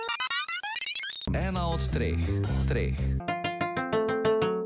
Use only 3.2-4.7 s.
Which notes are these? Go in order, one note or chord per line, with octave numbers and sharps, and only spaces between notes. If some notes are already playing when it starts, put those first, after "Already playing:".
Already playing: F3
F4
F4
F4
C4
A3
C4
A3
F#3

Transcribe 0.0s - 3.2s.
Ena od treh, treh,